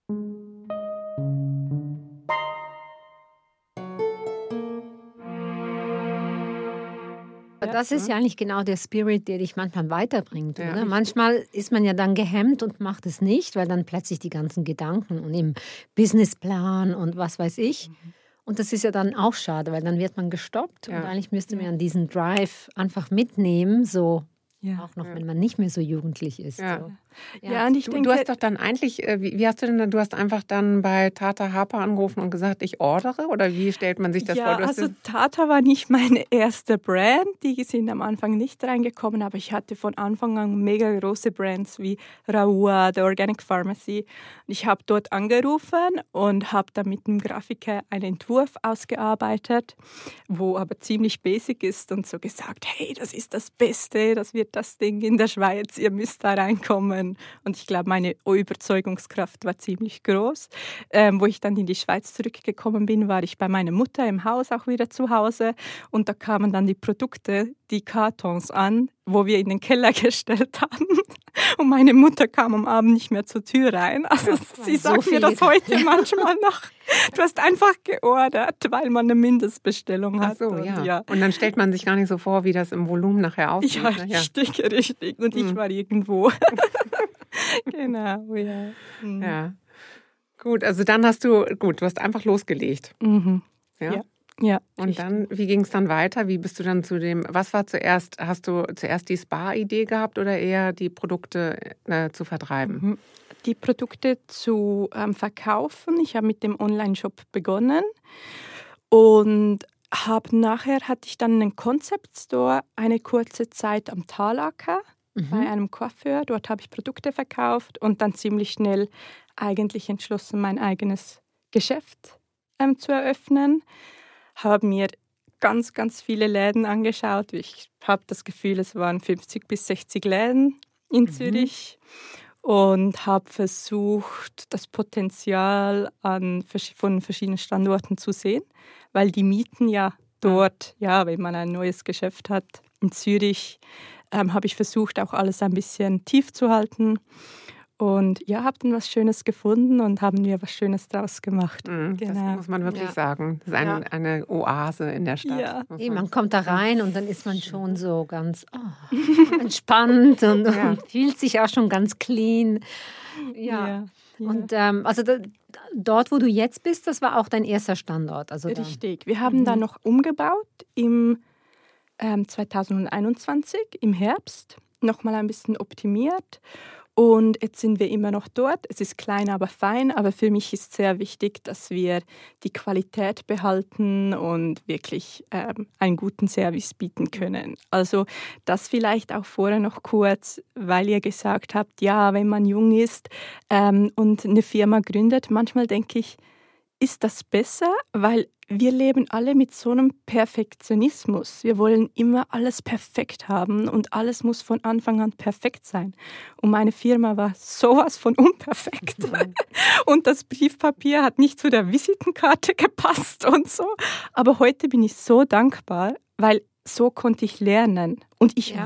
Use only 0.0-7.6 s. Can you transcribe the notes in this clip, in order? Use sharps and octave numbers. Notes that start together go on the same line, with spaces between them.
G#3
D#5
C#3
D3
D#5 A#5 C6 D#6
F#3
A4
E5
A#3
F3 A#3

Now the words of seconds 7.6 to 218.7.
Aber das ist ja eigentlich genau der Spirit, der dich manchmal weiterbringt. Ja. Oder? Manchmal ist man ja dann gehemmt und macht es nicht, weil dann plötzlich die ganzen Gedanken und im Businessplan und was weiß ich. Mhm. Und das ist ja dann auch schade, weil dann wird man gestoppt ja. und eigentlich müsste man diesen Drive einfach mitnehmen, so Ja. Auch noch, ja. wenn man nicht mehr so jugendlich ist. Ja, so. ja. ja und ich du, denke. Du hast doch dann eigentlich, äh, wie, wie, hast du denn, du hast einfach dann bei Tata Harper angerufen und gesagt, ich ordere? Oder wie stellt man sich das ja, vor? also Tata war nicht meine erste Brand. Die sind am Anfang nicht reingekommen, aber ich hatte von Anfang an mega große Brands wie Raua, The Organic Pharmacy. Ich habe dort angerufen und habe dann mit dem Grafiker einen Entwurf ausgearbeitet, wo aber ziemlich basic ist und so gesagt, hey, das ist das Beste, das wird das Ding in der Schweiz, ihr müsst da reinkommen. Und ich glaube, meine Überzeugungskraft war ziemlich groß. Ähm, wo ich dann in die Schweiz zurückgekommen bin, war ich bei meiner Mutter im Haus auch wieder zu Hause. Und da kamen dann die Produkte, die Kartons an, wo wir in den Keller gestellt haben. Und meine Mutter kam am Abend nicht mehr zur Tür rein. Also sie so sagt mir das heute manchmal noch. Du hast einfach geordert, weil man eine Mindestbestellung hat. Ach so, und, ja. ja. Und dann stellt man sich gar nicht so vor, wie das im Volumen nachher aussieht. Ja, ne? richtig, ja. richtig. Und ich hm. war irgendwo. genau, ja. Mhm. Ja. Gut, also dann hast du, gut, du hast einfach losgelegt. Mhm. ja. ja. Ja. Und richtig. dann, wie ging es dann weiter? Wie bist du dann zu dem, was war zuerst, hast du zuerst die Spa-Idee gehabt oder eher die Produkte äh, zu vertreiben? Mhm. Die Produkte zu ähm, verkaufen. Ich habe mit dem Online-Shop begonnen und habe nachher hatte ich dann einen Concept Store eine kurze Zeit am Talacker mhm. bei einem Coiffeur. Dort habe ich Produkte verkauft und dann ziemlich schnell eigentlich entschlossen, mein eigenes Geschäft ähm, zu eröffnen habe mir ganz, ganz viele Läden angeschaut. Ich habe das Gefühl, es waren 50 bis 60 Läden in mhm. Zürich und habe versucht, das Potenzial an, von verschiedenen Standorten zu sehen, weil die Mieten ja dort, ja, wenn man ein neues Geschäft hat in Zürich, ähm, habe ich versucht, auch alles ein bisschen tief zu halten und ja, habt dann was Schönes gefunden und haben wir was Schönes draus gemacht. Mhm, genau. Das muss man wirklich ja. sagen. Das ist ein, ja. eine Oase in der Stadt. Ja. Man, man kommt da rein und dann ist man schon so ganz oh, entspannt und, ja. und, fühlt sich auch schon ganz clean. Ja. Und ähm, also da, dort, wo du jetzt bist, das war auch dein erster Standort. Also Richtig. Wir haben mhm. da noch umgebaut im ähm, 2021 im Herbst, nochmal ein bisschen optimiert und jetzt sind wir immer noch dort. Es ist klein, aber fein. Aber für mich ist sehr wichtig, dass wir die Qualität behalten und wirklich ähm, einen guten Service bieten können. Also das vielleicht auch vorher noch kurz, weil ihr gesagt habt, ja, wenn man jung ist ähm, und eine Firma gründet, manchmal denke ich, ist das besser, weil wir leben alle mit so einem Perfektionismus. Wir wollen immer alles perfekt haben und alles muss von Anfang an perfekt sein. Und meine Firma war sowas von unperfekt. Mhm. Und das Briefpapier hat nicht zu der Visitenkarte gepasst und so. Aber heute bin ich so dankbar, weil so konnte ich lernen. Und ich ja.